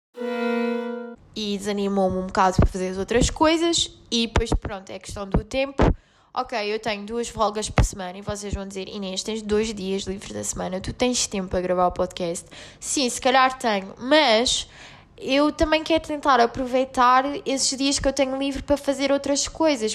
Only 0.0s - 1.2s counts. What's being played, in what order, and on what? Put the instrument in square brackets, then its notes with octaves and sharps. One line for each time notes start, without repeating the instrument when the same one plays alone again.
[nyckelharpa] A#3 B4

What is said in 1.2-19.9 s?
e desanimou-me um bocado para fazer as outras coisas e depois pronto, é questão do tempo. Ok, eu tenho duas folgas por semana e vocês vão dizer, Inês, tens dois dias livres da semana, tu tens tempo para gravar o podcast? Sim, se calhar tenho, mas eu também quero tentar aproveitar esses dias que eu tenho livre para fazer outras coisas,